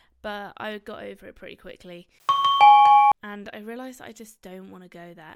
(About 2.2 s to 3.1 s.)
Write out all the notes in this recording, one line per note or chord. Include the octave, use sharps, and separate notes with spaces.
C#6
C#6
G#5
G#5